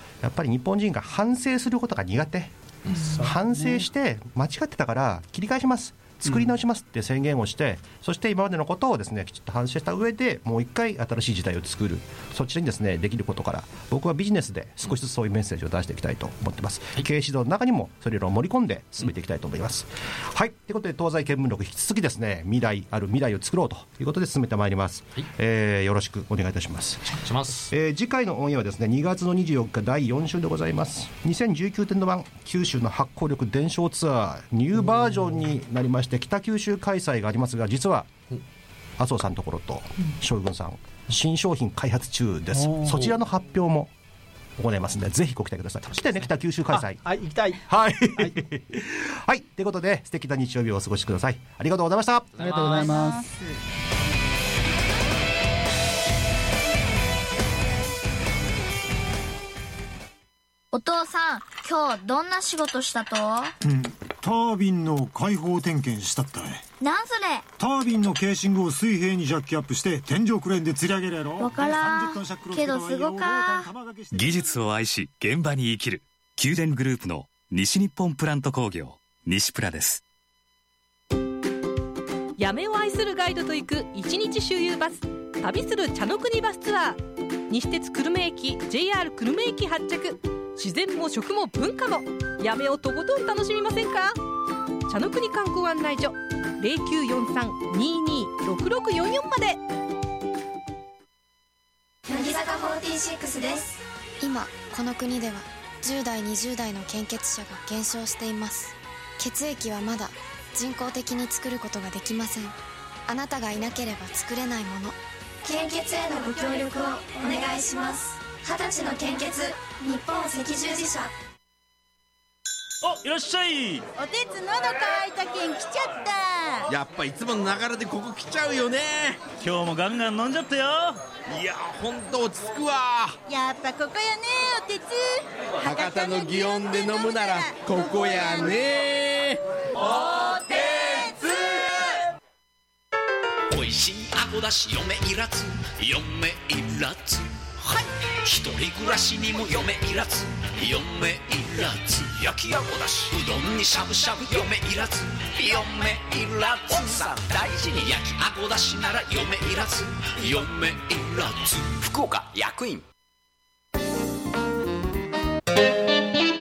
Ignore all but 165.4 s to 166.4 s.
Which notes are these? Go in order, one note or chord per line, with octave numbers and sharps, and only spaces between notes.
F3
G#3 C4
D4
D4
E4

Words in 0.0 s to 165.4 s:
やっぱり日本人が反省することが苦手。反省して間違ってたから切り返します。作り直しますって宣言をして、そして今までのことをですねきちっと反省した上でもう一回新しい時代を作る。そちらにですねできることから僕はビジネスで少しずつそういうメッセージを出していきたいと思ってます、経営指導の中にもそれらを盛り込んで進めていきたいと思います、はい。ということで東西見聞録引き続きですね未来ある未来を作ろうということで進めてまいります、えーよろしくお願いいたします。します。えー次回のオンエアはですね2月の24日第4週でございます。2019年度版九州の発行力伝承ツアーニューバージョンになりまして北九州開催がありますが実は 麻生さんのところと将軍さん新商品開発中です。そちらの発表も行いますのでぜひご期待ください。そしてね北九州開催。あはい行きたい。はい。はい。ということで素敵な日曜日をお過ごしください。ありがとうございました。ありがとうございますお父さん、今日どんな仕事したと？うん。タービンの開放点検したったいなんそれ？タービンのケーシングを水平にジャッキアップして天井クレーンで吊り上げるやろ。わからん。30トンシャックルをけどすごか 技術を愛し現場に生きる宮殿グループの西日本プラント工業西プラです。八女を愛するガイドと行く一日周遊バス。旅する茶の国バスツアー。西鉄久留米駅 JR 久留米駅発着 自然も食も文化も。八女をとことん楽しみませんか？茶の国観光案内所。0943-226644まで。乃木坂46です。今この国では 10代20代の献血者が減少しています。血液はまだ人工的に作ることができません。あなたがいなければ作れないもの。献血へのご協力をお願いします。二十歳の献血。日本赤十字社。おいらっしゃい。おてつ喉乾いたけん来ちゃった。やっぱいつもの流れでここ来ちゃうよね。今日もガンガン飲んじゃったよ。いやほんと落ち着くわ。やっぱここやねおてつ。博多の祇園で飲むならここやね。おて美味しいあごだし嫁いらず。嫁いらずはい。一人暮らしにも嫁いらず。嫁いらず。焼きあごだし。うどんにしゃぶしゃぶ。嫁いらず。嫁いらず。奥さん大事に。焼きあごだしなら。嫁いらず。嫁いらず。福岡役員。